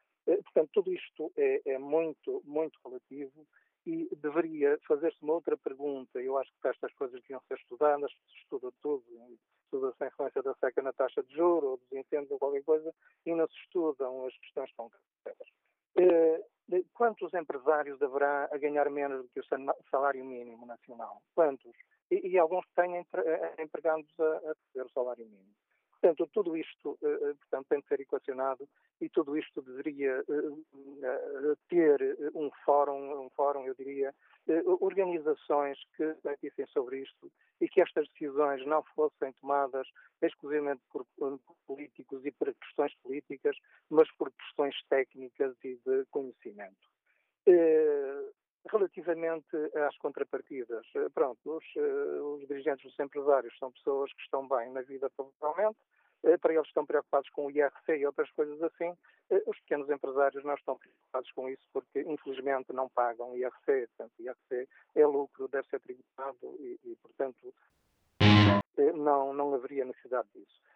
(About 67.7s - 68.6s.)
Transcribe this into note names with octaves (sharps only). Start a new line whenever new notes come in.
G#2